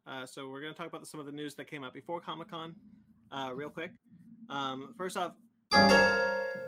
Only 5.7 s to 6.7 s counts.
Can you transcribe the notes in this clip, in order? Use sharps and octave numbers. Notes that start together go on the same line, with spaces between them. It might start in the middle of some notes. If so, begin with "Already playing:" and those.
G2 C#4 G#4 D6
A#4 C5 C#5 F5 A5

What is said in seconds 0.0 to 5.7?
Uh, so we're going to talk about some of the news that came out before Comic Con, uh, real quick. Um, first off,